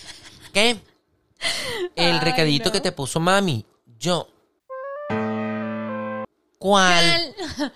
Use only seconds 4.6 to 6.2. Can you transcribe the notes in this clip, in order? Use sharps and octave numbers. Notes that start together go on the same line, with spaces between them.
C5
C#5
D5
A2 A3 D#5
D#5
D5
C5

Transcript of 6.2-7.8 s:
¿cuál?